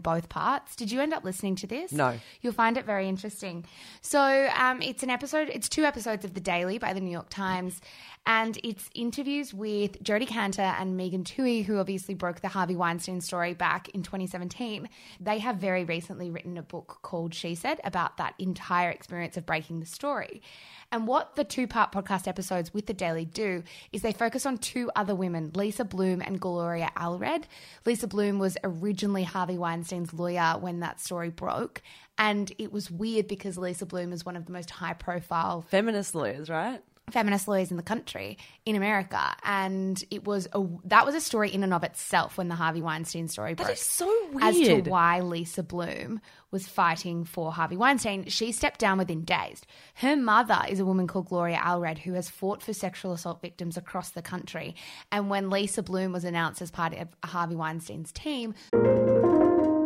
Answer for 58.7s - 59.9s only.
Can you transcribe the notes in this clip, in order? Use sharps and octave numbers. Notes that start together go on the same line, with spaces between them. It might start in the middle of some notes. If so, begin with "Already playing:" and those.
A#2 G#3 A#4
C5
C5
C5
A#4
F4
D#4
F4
D#4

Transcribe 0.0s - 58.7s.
both parts. Did you end up listening to this? No. You'll find it very interesting. So um, it's an episode, it's two episodes of The Daily by the New York Times. And it's interviews with Jodi Kantor and Megan Twohey, who obviously broke the Harvey Weinstein story back in 2017. They have very recently written a book called She Said about that entire experience of breaking the story. And what the two part podcast episodes with The Daily do is they focus on two other women, Lisa Bloom and Gloria Allred. Lisa Bloom was originally Harvey Weinstein's lawyer when that story broke. And it was weird because Lisa Bloom is one of the most high profile Feminist lawyers, right? Feminist lawyers in the country in America, and it was a that was a story in and of itself when the Harvey Weinstein story broke. is so weird. as to why Lisa Bloom was fighting for Harvey Weinstein. She stepped down within days. Her mother is a woman called Gloria Allred who has fought for sexual assault victims across the country. And when Lisa Bloom was announced as part of Harvey Weinstein's team,